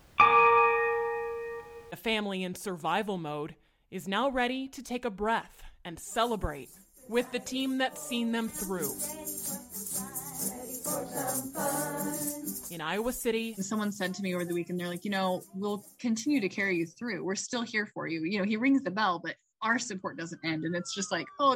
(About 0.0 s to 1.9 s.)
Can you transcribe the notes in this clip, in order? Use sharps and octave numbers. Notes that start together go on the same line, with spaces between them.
A#4 G#5 D6